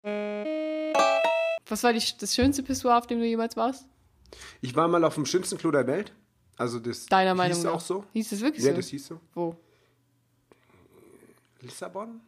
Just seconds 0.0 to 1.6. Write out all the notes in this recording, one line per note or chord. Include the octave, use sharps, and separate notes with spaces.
G#3
D#4
C#4 G4 E5
A#5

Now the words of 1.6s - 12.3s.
Was war die, das schönste Pissoir, auf dem du jemals warst? Ich war mal auf dem schönsten Klo der Welt. Also das Deiner Meinung hieß nach? auch so. Hieß das wirklich Ja, so? das hieß so. Wo? Lissabon?